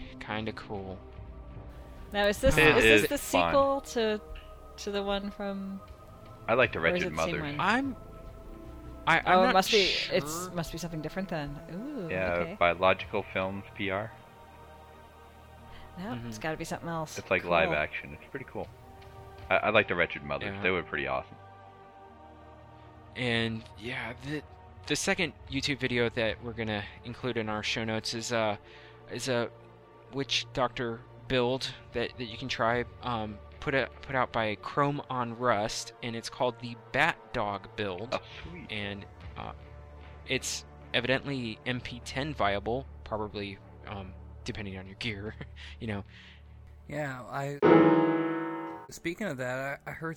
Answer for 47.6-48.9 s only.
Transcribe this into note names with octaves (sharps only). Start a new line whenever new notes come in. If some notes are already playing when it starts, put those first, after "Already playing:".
D#3 E3 F#3 G#3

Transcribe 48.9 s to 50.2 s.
speaking of that, I, I heard